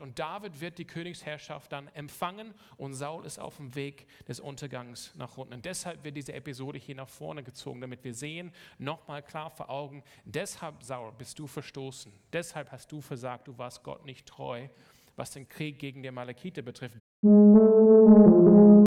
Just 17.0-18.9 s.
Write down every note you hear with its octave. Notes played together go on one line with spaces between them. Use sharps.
G#3
A3
A3
G#3
F3
G#3